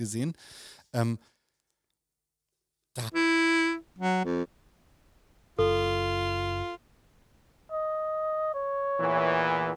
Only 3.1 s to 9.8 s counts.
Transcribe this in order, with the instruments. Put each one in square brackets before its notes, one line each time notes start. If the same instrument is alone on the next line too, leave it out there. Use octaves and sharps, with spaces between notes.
[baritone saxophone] E4
F#3
F2
[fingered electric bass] F#1 [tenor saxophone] F4 [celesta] A4
[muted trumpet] D#5
C#5
[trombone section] E2 A#2 E3